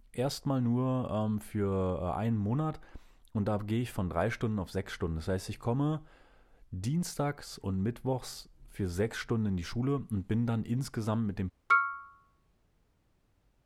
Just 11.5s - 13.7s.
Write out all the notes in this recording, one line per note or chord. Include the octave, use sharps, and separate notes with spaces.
C#6 E6 F6 C#7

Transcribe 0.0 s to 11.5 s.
erstmal nur ähm, für äh, einen Monat und da gehe ich von drei Stunden auf sechs Stunden. Das heißt, ich komme dienstags und mittwochs für sechs Stunden in die Schule und bin dann insgesamt mit dem